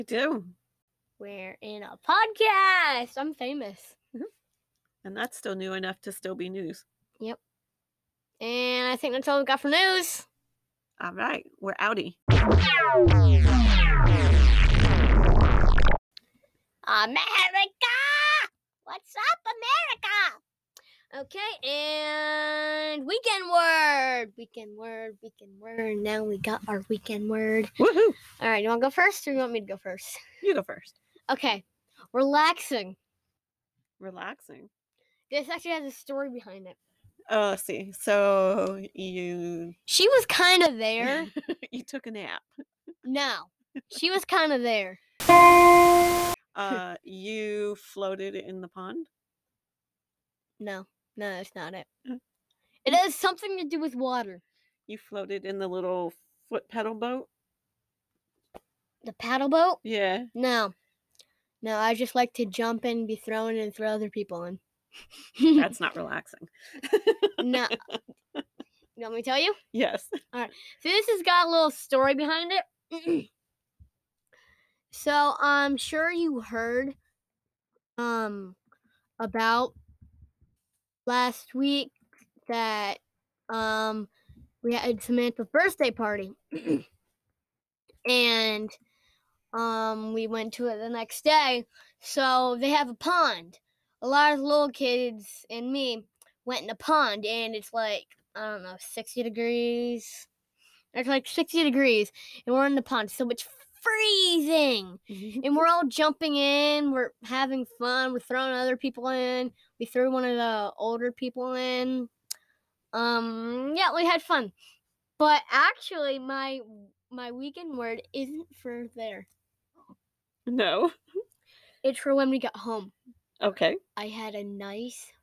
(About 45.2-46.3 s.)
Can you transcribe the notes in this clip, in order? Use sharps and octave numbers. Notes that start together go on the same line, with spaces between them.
F4